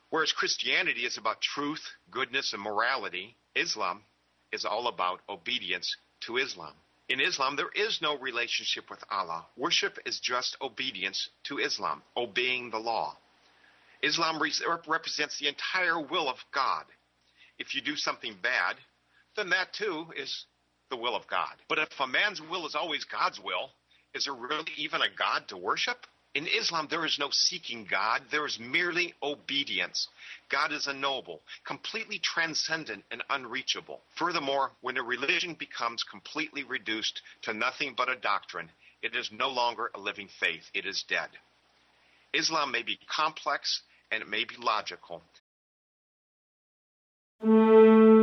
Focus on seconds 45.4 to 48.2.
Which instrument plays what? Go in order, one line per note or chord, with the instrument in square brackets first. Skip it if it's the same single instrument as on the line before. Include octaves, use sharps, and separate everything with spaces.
[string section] A3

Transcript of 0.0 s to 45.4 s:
Whereas Christianity is about truth, goodness, and morality, Islam is all about obedience to Islam. In Islam, there is no relationship with Allah. Worship is just obedience to Islam, obeying the law. Islam re- represents the entire will of God. If you do something bad, then that too is the will of God. But if a man's will is always God's will, is there really even a God to worship? In Islam, there is no seeking God, there is merely obedience. God is a noble, completely transcendent and unreachable. Furthermore, when a religion becomes completely reduced to nothing but a doctrine, it is no longer a living faith, it is dead. Islam may be complex and it may be logical,